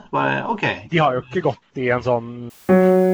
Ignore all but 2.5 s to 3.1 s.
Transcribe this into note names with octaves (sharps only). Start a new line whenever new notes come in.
F#3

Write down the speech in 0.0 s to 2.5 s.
Bare OK. De har jo ikke gått i en sånn